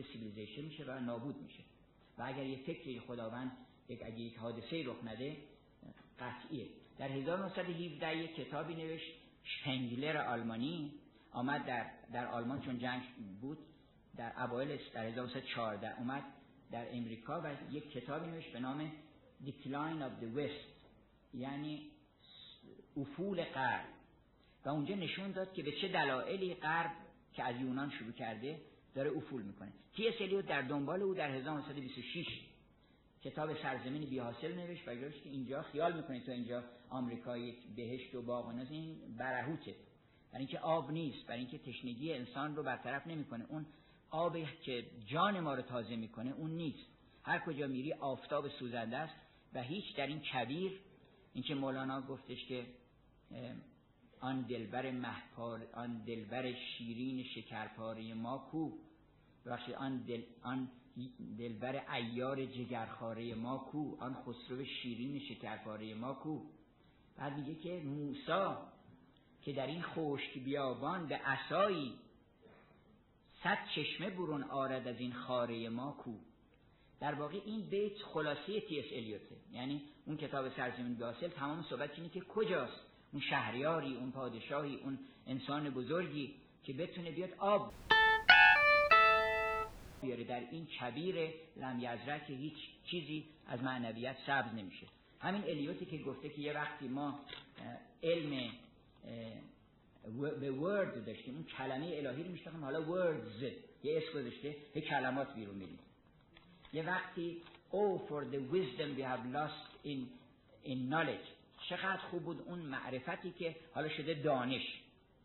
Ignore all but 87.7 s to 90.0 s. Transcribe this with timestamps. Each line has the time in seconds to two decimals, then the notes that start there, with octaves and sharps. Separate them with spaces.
87.91 A4
88.30 F#5 G#5 A5
88.56 D5
88.91 A4 E5